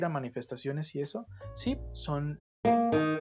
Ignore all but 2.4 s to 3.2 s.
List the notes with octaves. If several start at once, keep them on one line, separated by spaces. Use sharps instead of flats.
A#3
D#3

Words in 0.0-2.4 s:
ir a manifestaciones y eso, sí, son